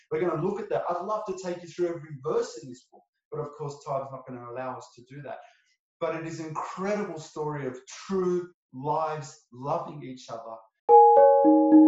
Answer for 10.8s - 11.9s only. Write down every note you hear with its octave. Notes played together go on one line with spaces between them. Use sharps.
A#4 G#5
C#5
D#4
D#4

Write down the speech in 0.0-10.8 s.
We're going to look at that. I'd love to take you through every verse in this book, but of course, time is not going to allow us to do that. But it is an incredible story of true lives loving each other